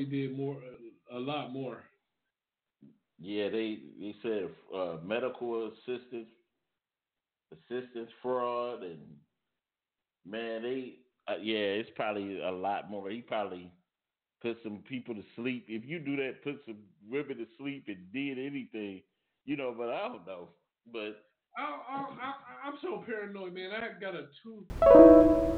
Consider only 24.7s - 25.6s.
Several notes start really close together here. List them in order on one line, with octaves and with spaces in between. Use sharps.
E5 C#5 B4 D#4 E4